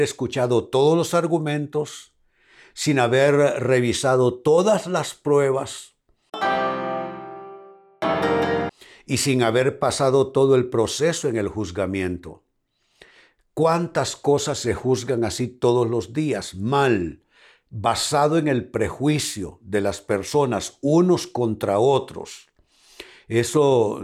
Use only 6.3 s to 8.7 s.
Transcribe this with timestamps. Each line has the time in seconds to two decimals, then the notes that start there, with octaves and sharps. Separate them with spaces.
6.34 A4
6.41 C2 C3 F3 G3 C4 G4
8.02 F2 C3 D#3 G3 A3 D4 A4
8.22 A#3 A#4
8.42 A#3 A#4